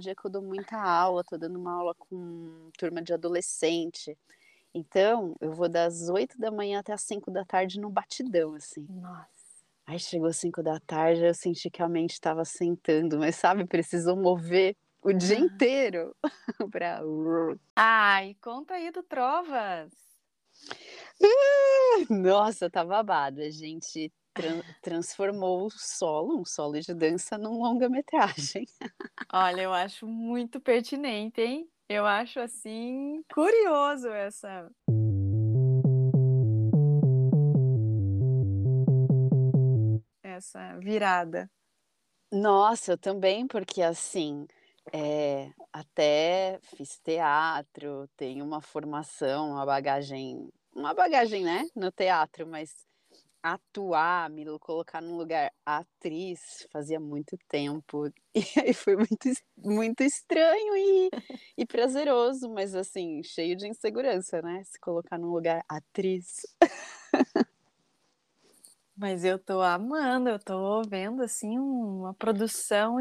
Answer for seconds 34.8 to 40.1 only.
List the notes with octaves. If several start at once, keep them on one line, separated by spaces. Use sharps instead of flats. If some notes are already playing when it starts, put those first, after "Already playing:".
A2
G2
A2
C3
C3
C3
A2
D3
C3
D3
C3
A2
G2
C3
G2
C3
C3
C3
C3
C3
A2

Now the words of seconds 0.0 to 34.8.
dia que eu dou muita aula, tô dando uma aula com turma de adolescente. Então, eu vou das oito da manhã até as cinco da tarde no batidão, assim. Nossa. Aí chegou cinco da tarde, eu senti que a mente estava sentando, mas sabe, precisou mover o dia inteiro pra. Ai, conta aí do Trovas. Nossa, tá babado. A gente transformou o solo, um solo de dança, num longa-metragem. Olha, eu acho muito pertinente, hein? Eu acho assim curioso essa